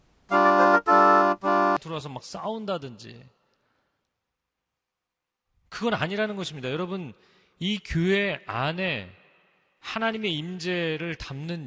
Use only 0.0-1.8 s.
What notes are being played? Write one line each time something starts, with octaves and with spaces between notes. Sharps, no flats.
G3 D4 F4 F5
D5
C5
A#4
G3 D4 F4 A4
G3 D4 F4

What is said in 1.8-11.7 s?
들어와서 막 싸운다든지 그건 아니라는 것입니다. 여러분 이 교회 안에 하나님의 임재를 담는